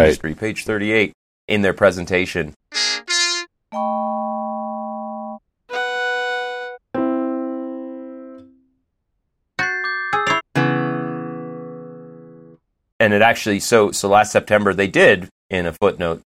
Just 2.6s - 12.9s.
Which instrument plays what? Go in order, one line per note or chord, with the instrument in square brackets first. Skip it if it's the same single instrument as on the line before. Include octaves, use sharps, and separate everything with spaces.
[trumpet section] A#3 D4 G#4
F4
[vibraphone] A3 D#5 G5 B5 C#6
[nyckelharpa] B4 F#5
[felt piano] C4 E4
[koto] F#4 [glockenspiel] G6 A6 C7
[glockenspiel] D6 G6
[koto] G#4 [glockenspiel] E6
[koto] E4 D5 [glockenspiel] C#6 C7 F7
[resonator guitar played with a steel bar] C#3 E3 B3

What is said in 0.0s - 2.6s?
industry, page 38 in their presentation.